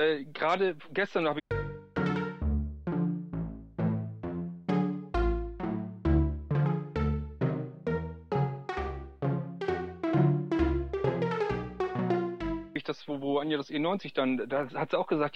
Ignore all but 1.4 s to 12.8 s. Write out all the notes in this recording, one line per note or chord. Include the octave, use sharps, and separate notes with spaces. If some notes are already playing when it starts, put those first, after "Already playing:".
G1 A#4
F2 D3 F#3 A#4
A4
A#4
D2
F3
D3
A1
A2 E3
F2
D3 F#3 G#4
A1 F4
A2 F#3
D2 E4
D3 F3
G#4
D2 A4
C3 D#3 F#3
E2 A#4
C#3 F#3 G#4
F#4
C#2 G4
C#3 F3
G4
F2 F#4
E4
D3 F#3 F4
E4
C#2 F4
G4
C3 F3 G#4
A#4
A4
G#4
B1 G4
F#4
B2 F#3
F4
G1 E4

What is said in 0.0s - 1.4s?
äh, gerade gestern habe